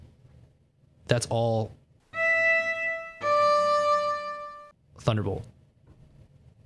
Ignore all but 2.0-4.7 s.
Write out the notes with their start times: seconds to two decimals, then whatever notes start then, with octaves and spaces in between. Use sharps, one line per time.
2.15 E5
3.22 D5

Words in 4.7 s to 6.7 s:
Thunderbolt.